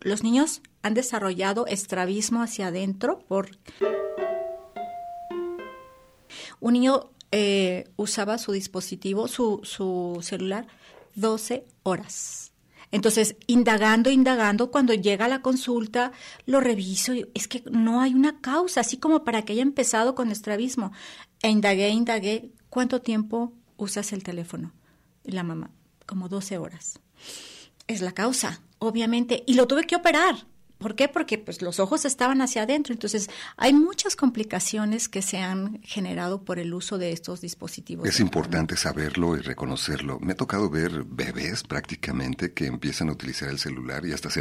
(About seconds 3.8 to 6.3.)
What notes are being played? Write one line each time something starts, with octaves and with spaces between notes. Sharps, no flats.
G4 A4 D5 D#5
F#4 G4 E5
F5
F4
C5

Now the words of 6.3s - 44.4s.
un niño eh, usaba su dispositivo, su, su celular, 12 horas. Entonces, indagando, indagando, cuando llega la consulta, lo reviso y es que no hay una causa, así como para que haya empezado con estrabismo. E indagué, indagué, ¿cuánto tiempo usas el teléfono? Y la mamá, como 12 horas. Es la causa, obviamente, y lo tuve que operar. ¿Por qué? Porque pues los ojos estaban hacia adentro. Entonces, hay muchas complicaciones que se han generado por el uso de estos dispositivos. Es importante saberlo y reconocerlo. Me ha tocado ver bebés prácticamente que empiezan a utilizar el celular y hasta se